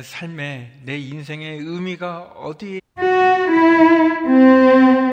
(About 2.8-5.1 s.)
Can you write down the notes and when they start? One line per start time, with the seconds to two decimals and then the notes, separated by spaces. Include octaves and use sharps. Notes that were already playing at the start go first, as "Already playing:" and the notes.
2.99 F#4
3.51 E4
4.28 C4